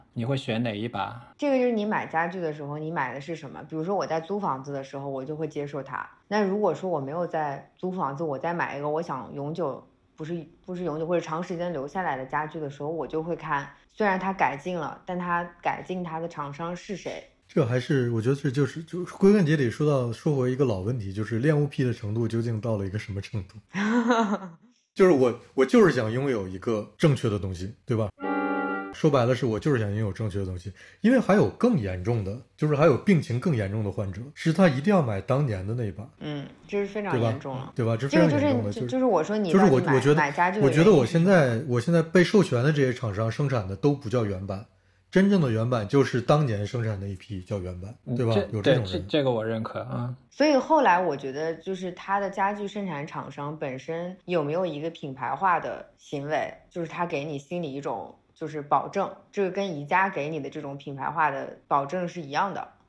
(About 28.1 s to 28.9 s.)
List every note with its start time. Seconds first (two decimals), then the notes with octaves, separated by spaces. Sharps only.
28.21 C#2 G3 C#4 D4 G4 F6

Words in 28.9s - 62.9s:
说白了是我就是想拥有正确的东西，因为还有更严重的，就是还有病情更严重的患者，是他一定要买当年的那一把。嗯，这是非常严重了，对吧？这非常严重的，就就是我说你就是我我觉得买家具，我觉得我现在我现在被授权的这些厂商生产的都不叫原版。真正的原版就是当年生产的一批叫原版，对吧？有这种人，这个我认可啊。所以后来我觉得，就是它的家具生产厂商本身有没有一个品牌化的行为，就是它给你心里一种就是保证，这个跟宜家给你的这种品牌化的保证是一样的。